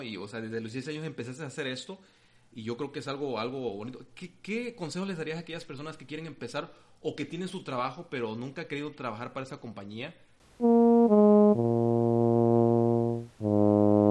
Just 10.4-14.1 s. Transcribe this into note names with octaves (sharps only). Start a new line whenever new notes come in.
A#3
G#3
A#2
G#2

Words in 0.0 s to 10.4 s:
Y, o sea, desde los 10 años empezaste a hacer esto y yo creo que es algo, algo bonito. ¿Qué, ¿Qué, consejos les darías a aquellas personas que quieren empezar o que tienen su trabajo pero nunca han querido trabajar para esa compañía,